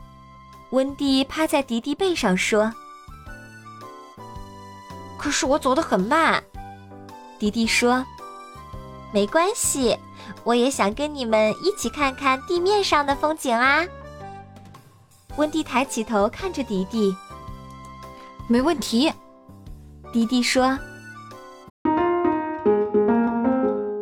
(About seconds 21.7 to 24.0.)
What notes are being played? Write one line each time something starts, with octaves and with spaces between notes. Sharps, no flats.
D#4
F4
D#4
G#3
G#3
A#3
A#3
C4
G#3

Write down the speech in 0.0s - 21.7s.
温蒂趴在迪迪背上说。可是我走得很慢，迪迪说：“没关系，我也想跟你们一起看看地面上的风景啊。”温蒂抬起头看着迪迪，没问题。迪迪说